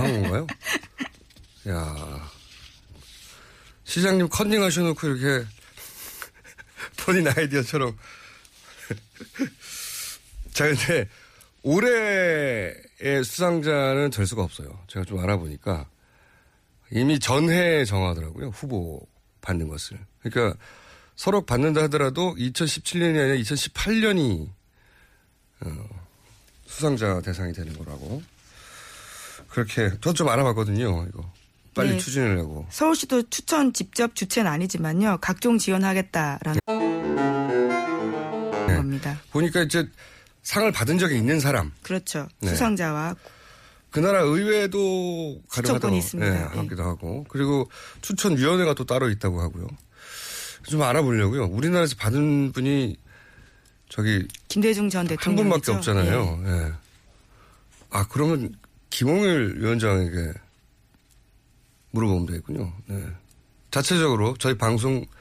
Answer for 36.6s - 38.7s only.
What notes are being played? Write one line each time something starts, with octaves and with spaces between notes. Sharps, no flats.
A3
E3
D2
C#3
C#3
B2
F4
E3
A2
D#3
A3
G#2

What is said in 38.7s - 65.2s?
네. 겁니다. 보니까 이제 상을 받은 적이 있는 사람. 그렇죠. 네. 수상자와 그 나라 의회도 있습니다. 네, 예. 하기도 하고 그리고 추천위원회가 또 따로 있다고 하고요. 좀 알아보려고요. 우리나라에서 받은 분이 저기 김대중 전한 대통령 분밖에 없잖아요. 예. 아 그러면 김홍일 위원장에게 물어보면 되겠군요. 네. 자체적으로 저희 방송